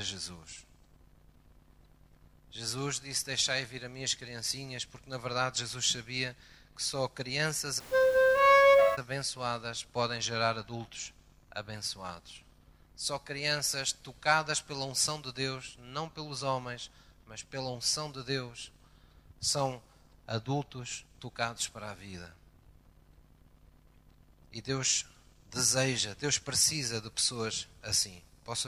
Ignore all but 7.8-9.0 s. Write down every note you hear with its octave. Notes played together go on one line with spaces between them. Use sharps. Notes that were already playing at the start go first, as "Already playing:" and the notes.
C5
C5
C#5
F5
E5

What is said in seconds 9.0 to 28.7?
abençoadas podem gerar adultos abençoados. Só crianças tocadas pela unção de Deus, não pelos homens, mas pela unção de Deus, são adultos tocados para a vida. E Deus deseja, Deus precisa de pessoas assim. Posso